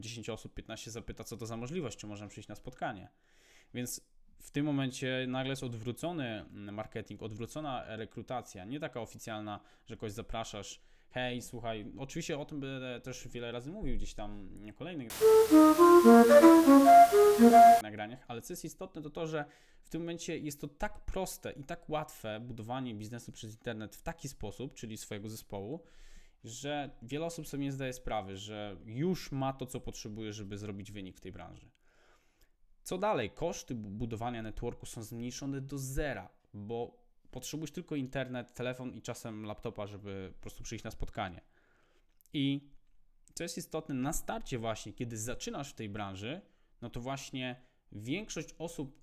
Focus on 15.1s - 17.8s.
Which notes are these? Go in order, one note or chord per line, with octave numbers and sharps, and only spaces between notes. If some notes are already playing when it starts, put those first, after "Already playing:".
A4
D#4
F4
A#3
D5
E4
C#4
F5
G#4
A#3
F5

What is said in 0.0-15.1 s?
10 osób, 15 zapyta, co to za możliwość, czy możemy przyjść na spotkanie. Więc w tym momencie nagle jest odwrócony marketing, odwrócona rekrutacja, nie taka oficjalna, że kogoś zapraszasz hej, słuchaj, oczywiście o tym będę też wiele razy mówił gdzieś tam w kolejnych